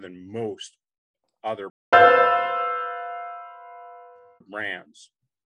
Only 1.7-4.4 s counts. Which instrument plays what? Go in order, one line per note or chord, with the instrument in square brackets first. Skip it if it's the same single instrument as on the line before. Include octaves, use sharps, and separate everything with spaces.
[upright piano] B4 C5 F5 E6 G6 A6